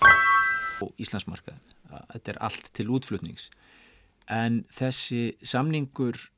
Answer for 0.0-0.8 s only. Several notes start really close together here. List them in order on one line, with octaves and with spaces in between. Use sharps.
C#6 G6 B6 E6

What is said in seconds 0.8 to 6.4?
Íslandsmarkað. Þetta er allt til útflutnings. En þessi samningur